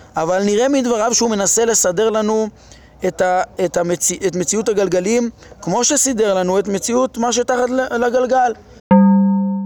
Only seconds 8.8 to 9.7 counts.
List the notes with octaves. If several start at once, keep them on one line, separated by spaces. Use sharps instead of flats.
G3